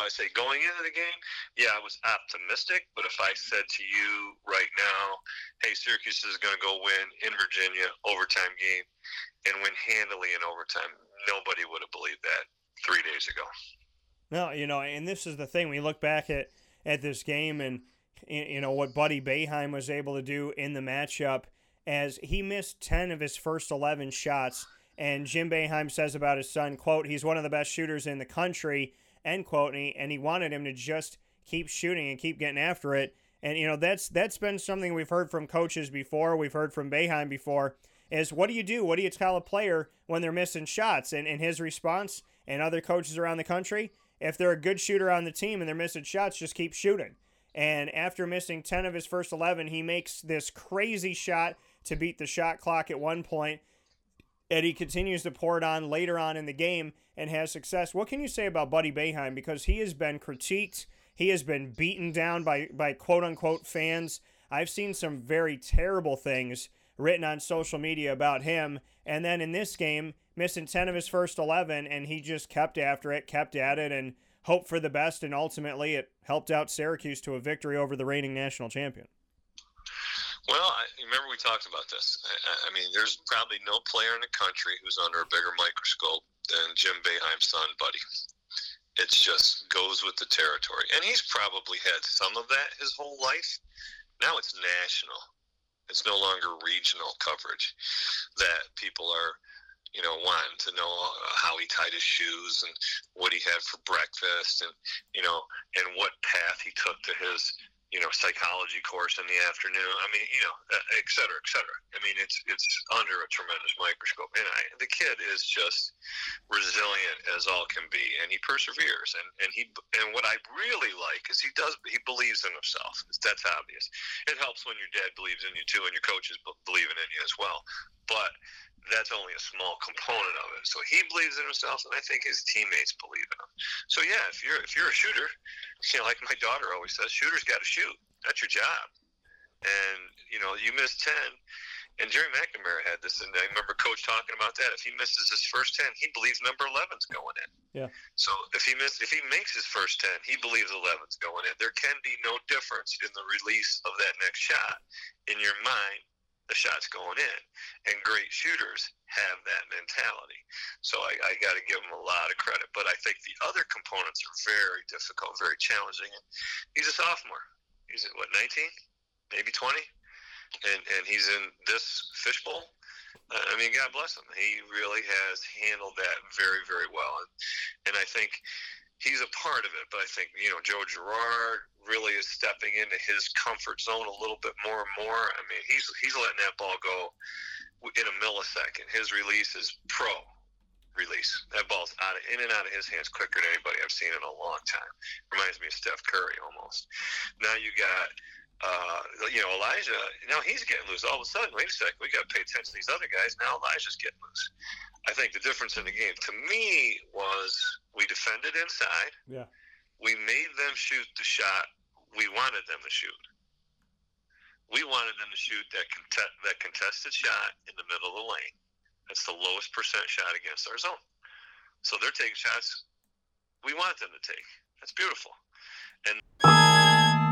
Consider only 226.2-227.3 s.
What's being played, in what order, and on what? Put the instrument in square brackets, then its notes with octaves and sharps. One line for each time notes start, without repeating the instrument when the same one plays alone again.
[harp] D#3 A3 A#3 [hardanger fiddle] G#4 A5 [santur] D#6 E6 [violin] G#6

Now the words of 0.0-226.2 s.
I say, going into the game, yeah, I was optimistic. But if I said to you right now, hey, Syracuse is going to go win in Virginia, overtime game, and win handily in overtime, nobody would have believed that three days ago. No, you know, and this is the thing. We look back at, at this game and, you know, what Buddy Boeheim was able to do in the matchup as he missed 10 of his first 11 shots. And Jim Boeheim says about his son, quote, he's one of the best shooters in the country, end quote. And he, and he wanted him to just keep shooting and keep getting after it. And, you know, that's that's been something we've heard from coaches before. We've heard from Boeheim before is what do you do? What do you tell a player when they're missing shots? And, and his response and other coaches around the country, if they're a good shooter on the team and they're missing shots, just keep shooting. And after missing 10 of his first 11, he makes this crazy shot to beat the shot clock at one point. He continues to pour it on later on in the game and has success. What can you say about Buddy Boeheim? Because he has been critiqued, he has been beaten down by, by quote unquote fans. I've seen some very terrible things written on social media about him. And then in this game, missing 10 of his first 11, and he just kept after it, kept at it, and hoped for the best. And ultimately, it helped out Syracuse to a victory over the reigning national champion. Well, I remember we talked about this. I, I, mean, there's probably no player in the country who's under a bigger microscope than Jim Boeheim's son, Buddy. It just goes with the territory. And he's probably had some of that his whole life. Now it's national. It's no longer regional coverage that people are, you know, wanting to know uh, how he tied his shoes and what he had for breakfast and, you know, and what path he took to his you know, psychology course in the afternoon. I mean, you know, uh, et cetera, et cetera. I mean, it's it's under a tremendous microscope, and I, the kid is just resilient as all can be, and he perseveres. And and he and what I really like is he does he believes in himself. That's obvious. It helps when your dad believes in you too, and your coaches believing in you as well. But that's only a small component of it. So he believes in himself, and I think his teammates believe in him. So yeah, if you're if you're a shooter, you know, like my daughter always says, shooters got to shoot. That's your job. And you know, you miss ten. And Jerry McNamara had this, and I remember Coach talking about that. If he misses his first ten, he believes number 11's going in. Yeah. So if he miss, if he makes his first ten, he believes 11's going in. There can be no difference in the release of that next shot in your mind the shot's going in. And great shooters have that mentality. So I, I got to give him a lot of credit. But I think the other components are very difficult, very challenging. He's a sophomore. He's at what, 19? Maybe 20? And, and he's in this fishbowl. Uh, I mean, God bless him. He really has handled that very, very well. And, and I think he's a part of it. But I think, you know, Joe Girard, really is stepping into his comfort zone a little bit more and more. I mean, he's he's letting that ball go in a millisecond. His release is pro release. That ball's out of, in and out of his hands quicker than anybody I've seen in a long time. Reminds me of Steph Curry almost. Now you got. Uh, you know, Elijah, now he's getting loose. All of a sudden, wait a second, we got to pay attention to these other guys. Now Elijah's getting loose. I think the difference in the game, to me, was we defended inside. Yeah we made them shoot the shot we wanted them to shoot. We wanted them to shoot that contest, that contested shot in the middle of the lane. That's the lowest percent shot against our zone. So they're taking shots we want them to take. That's beautiful. And